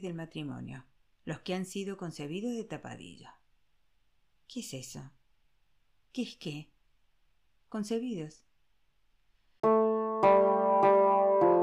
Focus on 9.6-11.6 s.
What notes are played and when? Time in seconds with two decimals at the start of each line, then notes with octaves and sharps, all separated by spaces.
9.63 A3
10.23 G3
10.83 G3
11.41 F3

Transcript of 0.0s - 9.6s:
del matrimonio, los que han sido concebidos de tapadillo. ¿Qué es eso? ¿Qué es qué? Concebidos.